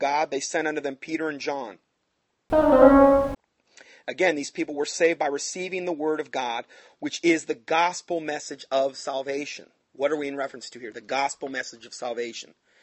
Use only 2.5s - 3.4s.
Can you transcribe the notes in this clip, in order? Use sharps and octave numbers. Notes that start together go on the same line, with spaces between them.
D#4
D4
C4
C#4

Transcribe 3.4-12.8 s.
Again, these people were saved by receiving the word of God, which is the gospel message of salvation. What are we in reference to here? The gospel message of salvation.